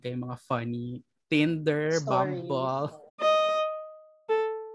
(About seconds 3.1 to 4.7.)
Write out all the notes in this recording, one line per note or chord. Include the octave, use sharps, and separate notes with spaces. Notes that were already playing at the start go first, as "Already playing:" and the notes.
D#5
A4